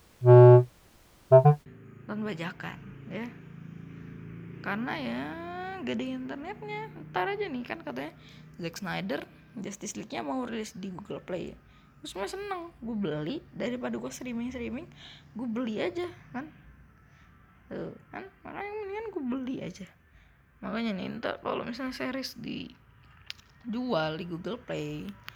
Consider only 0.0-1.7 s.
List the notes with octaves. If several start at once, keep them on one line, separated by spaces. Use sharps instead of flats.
B2
C3
D3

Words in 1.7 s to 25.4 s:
nonton bajakan ya. Karena ya gak ada internetnya. Ntar aja nih kan katanya Zack Snyder Justice League-nya mau rilis di Google Play. Ya gue seneng. Gue beli daripada gue streaming streaming gue beli aja kan. Tuh kan? Makanya mendingan gue beli aja makanya nih ntar kalau misalnya series dijual di Google Play